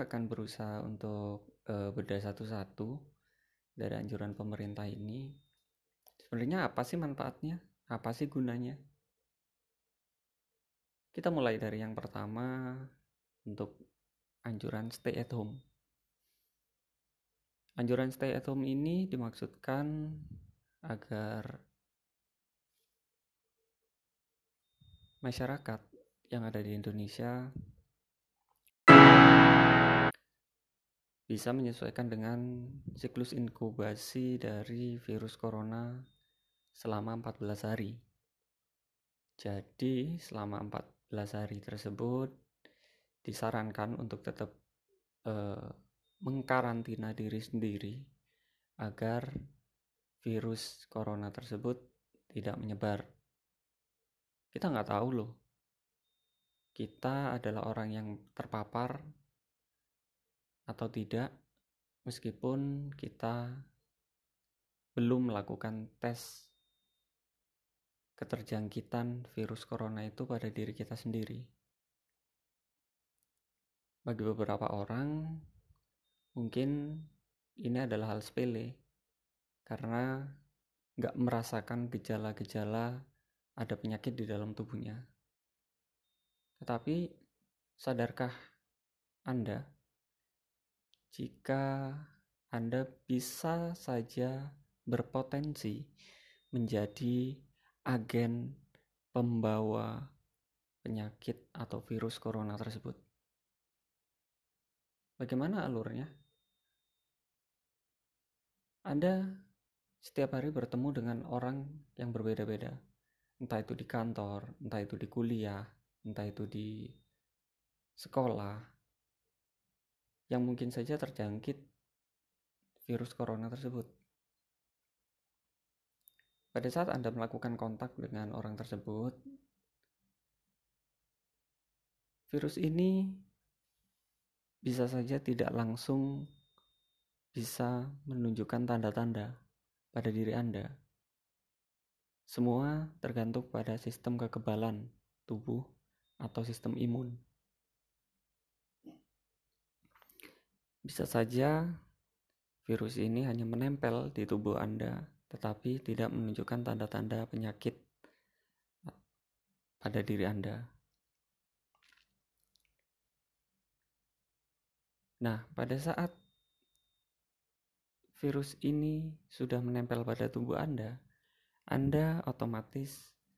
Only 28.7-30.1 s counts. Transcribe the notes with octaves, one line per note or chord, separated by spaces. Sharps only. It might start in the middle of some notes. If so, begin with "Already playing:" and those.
B1 C#3 E3 E4 E6 B6